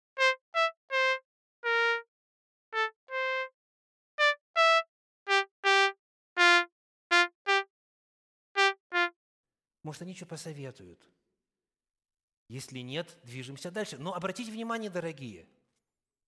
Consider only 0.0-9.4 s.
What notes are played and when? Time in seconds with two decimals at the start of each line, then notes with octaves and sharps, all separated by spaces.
0.19 C5
0.55 E5
0.92 C5
1.65 A#4
2.74 A4
3.11 C5
4.19 D5
4.57 E5
5.29 G4
5.65 G4
6.38 F4
7.11 F4
7.48 G4
8.57 G4
8.94 F4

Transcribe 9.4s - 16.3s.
Может, они что посоветуют. Если нет, движемся дальше. Но обратите внимание, дорогие–